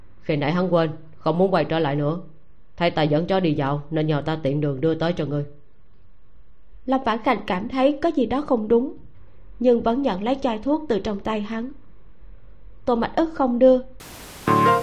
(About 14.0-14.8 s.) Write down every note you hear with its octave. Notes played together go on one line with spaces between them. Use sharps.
A2 D3 F#3 C6
A#4 C5 F5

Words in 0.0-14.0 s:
khi nãy hắn quên không muốn quay trở lại nữa. Thay ta dẫn chó đi dạo nên nhờ ta tiện đường đưa tới cho ngươi. Lâm vãn khanh cảm thấy có gì đó không đúng nhưng vẫn nhận lấy chai thuốc từ trong tay hắn. Tô mạch ức không đưa